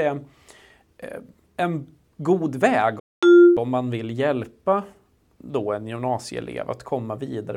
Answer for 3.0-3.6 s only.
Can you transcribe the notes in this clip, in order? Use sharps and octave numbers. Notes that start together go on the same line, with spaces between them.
F4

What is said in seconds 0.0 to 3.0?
är eh, en god väg